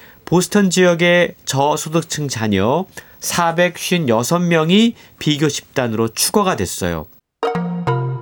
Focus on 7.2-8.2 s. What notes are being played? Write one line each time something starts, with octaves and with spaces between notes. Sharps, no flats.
A#4 D#5 F#5
F3 A#3
C3 F4 A#4 B5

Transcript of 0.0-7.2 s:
보스턴 지역의 저소득층 자녀 456명이 비교 집단으로 추가가 됐어요.